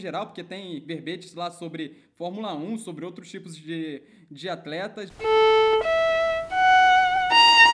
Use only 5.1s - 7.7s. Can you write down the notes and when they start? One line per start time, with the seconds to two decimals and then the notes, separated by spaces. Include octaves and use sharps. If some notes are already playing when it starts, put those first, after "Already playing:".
5.23 A4
5.84 E5
6.54 F#5
7.32 A#5